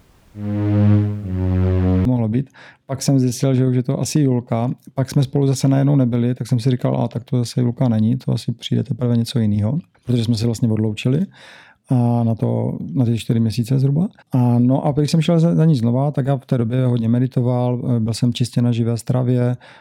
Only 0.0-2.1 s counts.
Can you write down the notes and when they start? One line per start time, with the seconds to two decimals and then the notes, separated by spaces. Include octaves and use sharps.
0.33 G#2
1.20 F#2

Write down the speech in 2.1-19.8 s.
mohlo být. Pak jsem zjistil, že už je to asi Julka. Pak jsme spolu zase najednou nebyli, tak jsem si říkal, a tak to zase Julka není, to asi přijde teprve něco jiného, protože jsme se vlastně odloučili a na, to, na ty čtyři měsíce zhruba. A no a když jsem šel za, za ní znova, tak já v té době hodně meditoval, byl jsem čistě na živé stravě,